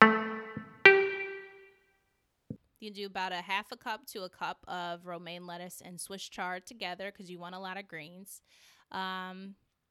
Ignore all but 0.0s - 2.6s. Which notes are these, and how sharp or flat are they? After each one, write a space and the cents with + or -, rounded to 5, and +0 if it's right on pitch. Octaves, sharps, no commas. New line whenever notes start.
A3 -5
G4 -10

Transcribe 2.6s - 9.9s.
You can do about a half a cup to a cup of romaine lettuce and Swiss chard together because you want a lot of greens. Um,